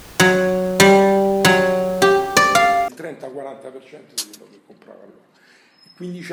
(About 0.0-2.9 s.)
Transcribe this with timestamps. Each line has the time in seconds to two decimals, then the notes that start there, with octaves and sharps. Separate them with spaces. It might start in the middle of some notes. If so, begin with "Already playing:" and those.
0.20 F#3
0.80 G3
1.45 F#3
2.02 G4
2.37 D5
2.55 F5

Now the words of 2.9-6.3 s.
30-40% di quello che comprava allora. 15